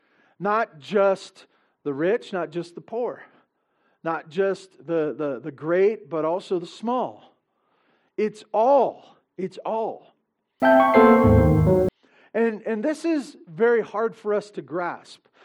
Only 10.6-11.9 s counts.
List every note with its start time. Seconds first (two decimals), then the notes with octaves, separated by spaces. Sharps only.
10.62 C4 E5 G5 A5 G6
10.80 C#6
10.94 A#3 B3 A4 C5 C7
11.24 D#2 G#2
11.38 D#3
11.67 F#3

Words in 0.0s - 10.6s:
Not just the rich, not just the poor, not just the, the, the great, but also the small. It's all. It's all.